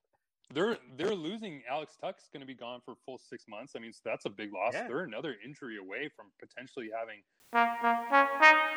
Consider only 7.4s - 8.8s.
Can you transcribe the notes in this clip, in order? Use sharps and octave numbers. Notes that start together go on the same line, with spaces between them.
A#3
A#3
C#4
D#4